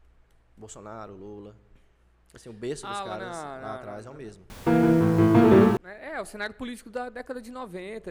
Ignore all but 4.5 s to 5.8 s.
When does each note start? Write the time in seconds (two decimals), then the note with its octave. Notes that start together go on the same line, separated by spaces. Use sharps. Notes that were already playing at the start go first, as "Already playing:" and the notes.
4.66 E3 A#3
4.83 E3
5.00 A2
5.18 A2
5.35 A#2 A#3
5.43 A3
5.51 A#2 G3
5.61 A3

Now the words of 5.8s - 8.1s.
É, é, o cenário político da década de 90.